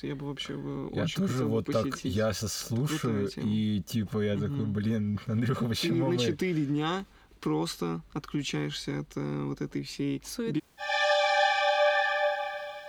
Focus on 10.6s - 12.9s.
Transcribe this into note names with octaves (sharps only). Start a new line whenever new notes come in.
D5 G5 G#5 A6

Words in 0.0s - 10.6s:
Я бы вообще бы Я очень тоже вот так, я со слушаю, и типа я такой, блин, Андрюха, почему на мы... 4 дня просто отключаешься от э, вот этой всей Суеты.